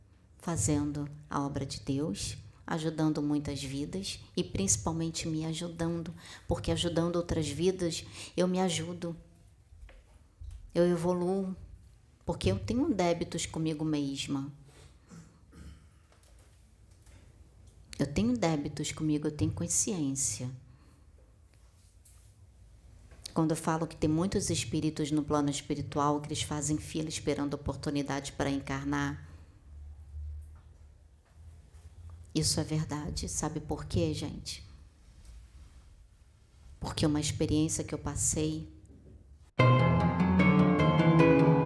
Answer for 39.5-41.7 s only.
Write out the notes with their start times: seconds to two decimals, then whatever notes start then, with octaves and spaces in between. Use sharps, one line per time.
39.59 B2 C5
39.79 E2
40.00 F2
40.20 F#3
40.39 D3 C#5
40.59 F2
40.79 D#2 C5
40.99 E3
41.19 C#3 B4
41.39 D#2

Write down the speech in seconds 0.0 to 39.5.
fazendo a obra de Deus, ajudando muitas vidas e principalmente me ajudando, porque ajudando outras vidas eu me ajudo. Eu evoluo, porque eu tenho débitos comigo mesma. Eu tenho débitos comigo, eu tenho consciência. Quando eu falo que tem muitos espíritos no plano espiritual que eles fazem fila esperando oportunidade para encarnar, isso é verdade. Sabe por quê, gente? Porque uma experiência que eu passei,